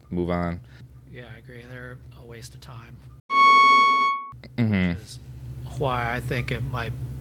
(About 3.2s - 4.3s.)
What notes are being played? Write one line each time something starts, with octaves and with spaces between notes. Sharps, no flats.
C#6